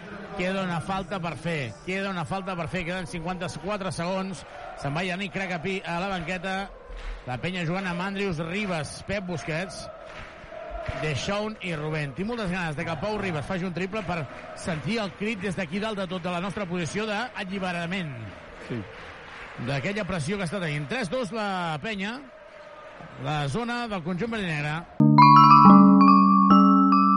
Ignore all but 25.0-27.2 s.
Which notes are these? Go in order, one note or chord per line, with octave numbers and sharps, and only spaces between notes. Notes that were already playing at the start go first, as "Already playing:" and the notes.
Already playing: D3 A3 D4
B5
C#6
E6
C#6
D6
G3 C#4
C#6
D6
G3 C#4 E6
D6